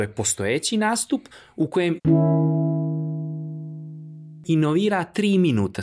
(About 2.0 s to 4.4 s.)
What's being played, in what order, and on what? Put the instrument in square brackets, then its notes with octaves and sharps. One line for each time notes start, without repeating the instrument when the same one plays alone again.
[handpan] D#3 C#4 E4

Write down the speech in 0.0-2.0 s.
je postojeći nastup u kojem